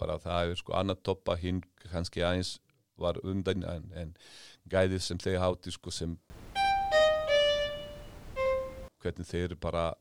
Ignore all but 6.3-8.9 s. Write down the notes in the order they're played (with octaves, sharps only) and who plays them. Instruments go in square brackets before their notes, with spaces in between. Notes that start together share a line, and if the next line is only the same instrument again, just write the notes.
[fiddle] G5
D#5
D5
C5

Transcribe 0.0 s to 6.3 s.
bara það er sko annað toppa hinn kannski aðeins var undan en, en gæði sem þeir hátti sko sem